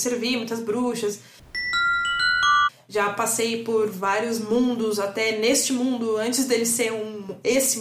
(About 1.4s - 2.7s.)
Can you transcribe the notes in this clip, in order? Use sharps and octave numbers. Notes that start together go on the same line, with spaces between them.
B6
F6
F#7
F#6
D6